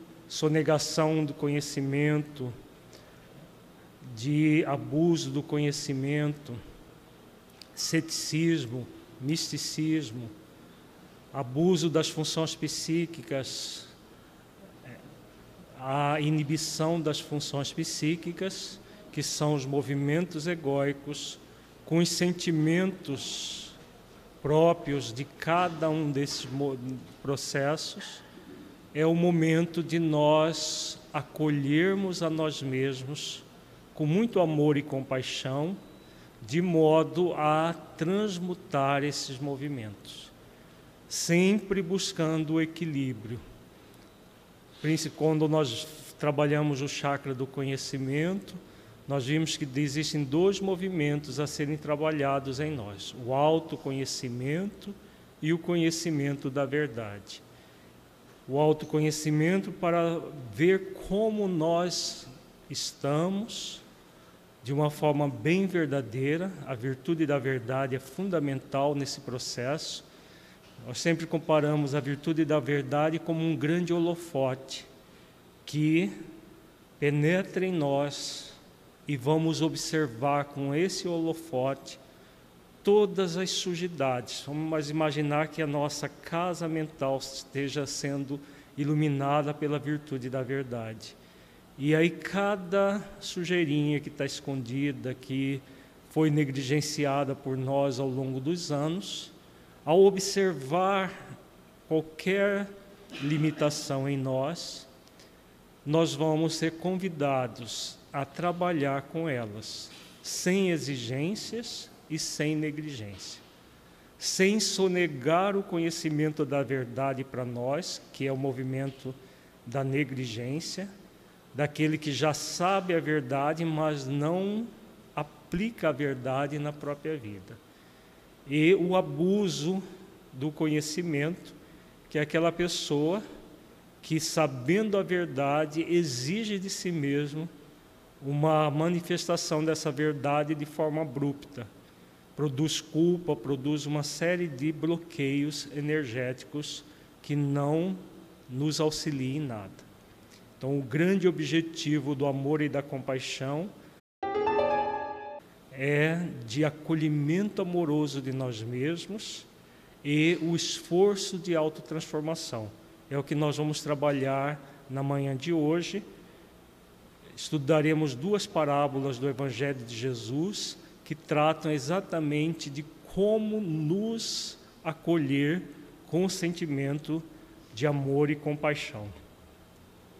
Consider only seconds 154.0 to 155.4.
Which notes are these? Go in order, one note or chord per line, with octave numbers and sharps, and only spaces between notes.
G4
G#4
A5
D5
G#5